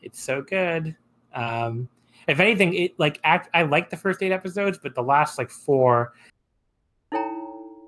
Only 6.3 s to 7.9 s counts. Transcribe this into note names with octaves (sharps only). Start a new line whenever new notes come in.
D#4 E4 A4 C#5 G5 A#5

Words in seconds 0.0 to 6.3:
It's so good. Um, if anything, it like act, I like the first eight episodes, but the last like four